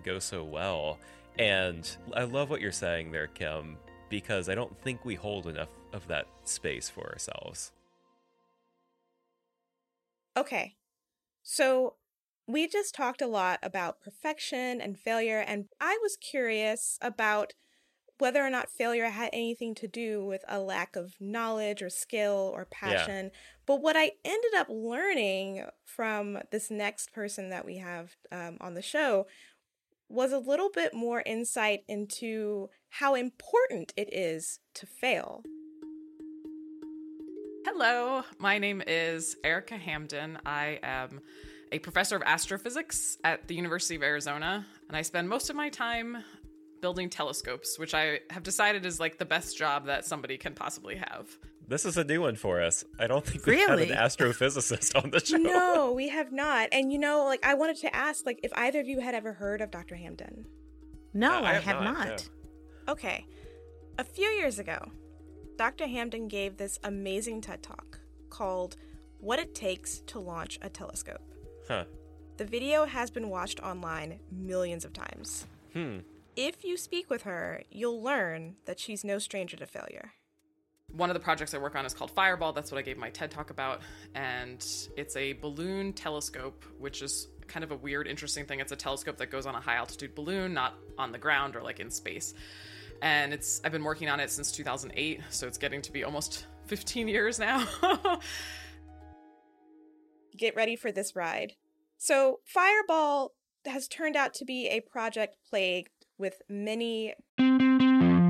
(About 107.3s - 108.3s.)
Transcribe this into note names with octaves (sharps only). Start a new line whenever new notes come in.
C4
C4
C4
F3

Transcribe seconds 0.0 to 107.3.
go so well. And I love what you're saying there, Kim, because I don't think we hold enough of that space for ourselves. Okay. So we just talked a lot about perfection and failure, and I was curious about whether or not failure had anything to do with a lack of knowledge or skill or passion. Yeah. But what I ended up learning from this next person that we have um, on the show was a little bit more insight into how important it is to fail. Hello, my name is Erika Hamden. I am a professor of astrophysics at the University of Arizona, and I spend most of my time building telescopes, which I have decided is like the best job that somebody can possibly have. This is a new one for us. I don't think we really? had an astrophysicist on the show. No, we have not. And you know, like I wanted to ask, like, if either of you had ever heard of Dr. Hamden. No, uh, I, I, have, have not. not. Okay, a few years ago, Dr. Hamden gave this amazing TED talk called "What It Takes to Launch a Telescope." Huh. The video has been watched online millions of times. Hmm. If you speak with her, you'll learn that she's no stranger to failure. One of the projects I work on is called Fireball. That's what I gave my TED talk about. And it's a balloon telescope, which is kind of a weird, interesting thing. It's a telescope that goes on a high altitude balloon, not on the ground or like in space. And it's I've been working on it since 2008, so it's getting to be almost 15 years now. Get ready for this ride. So, Fireball has turned out to be a project plagued with many